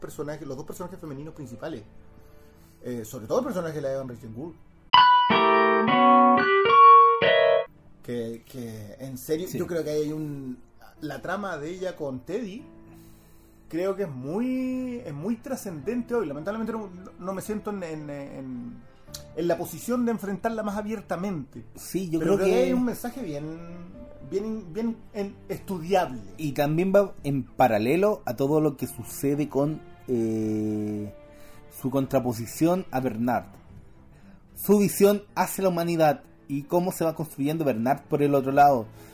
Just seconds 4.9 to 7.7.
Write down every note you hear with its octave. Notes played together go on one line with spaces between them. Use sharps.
B5 F#6
A3 E4 G4 A#4 G5
B3 C#4 F#4
G4 F#6
A#4 C#6
A#4 B4 C#5 D#5 E5